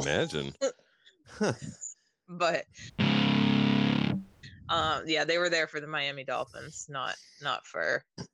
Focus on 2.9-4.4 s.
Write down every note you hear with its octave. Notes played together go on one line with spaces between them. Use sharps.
G#2 C#3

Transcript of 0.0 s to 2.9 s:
imagine. but